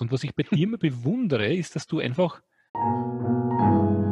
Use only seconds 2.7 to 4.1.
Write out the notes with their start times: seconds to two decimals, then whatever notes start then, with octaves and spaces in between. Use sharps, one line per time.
2.75 A#5
2.81 B2 A#3 G#5
3.20 B2 A#3
3.51 A#5
3.59 G2 E3 G#3 G#5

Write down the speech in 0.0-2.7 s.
Und was ich bei dir immer bewundere, ist, dass du einfach,